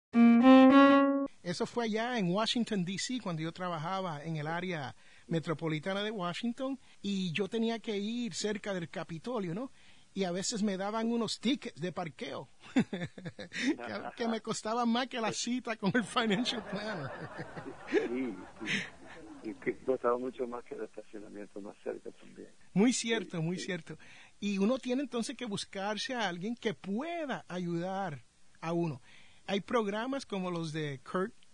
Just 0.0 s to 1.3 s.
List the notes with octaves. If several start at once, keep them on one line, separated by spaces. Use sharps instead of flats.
A#3
C4
C#4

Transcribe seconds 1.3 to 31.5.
Eso fue allá en Washington, D.C., cuando yo trabajaba en el área metropolitana de Washington y yo tenía que ir cerca del Capitolio, ¿no? Y a veces me daban unos tickets de parqueo que, me costaban más que la cita con el financial planner. sí, Y que costaba mucho más que el estacionamiento más cerca también. Muy cierto, muy cierto. Y uno tiene entonces que buscarse a alguien que pueda ayudar a uno. Hay programas como los de Kurt